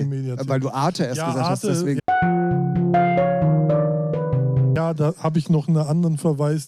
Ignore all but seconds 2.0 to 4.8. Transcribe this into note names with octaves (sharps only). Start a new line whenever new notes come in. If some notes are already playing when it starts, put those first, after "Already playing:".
F#5
F3
C#3
F3
F5
C#5
D#3
D5
B4
C3
C3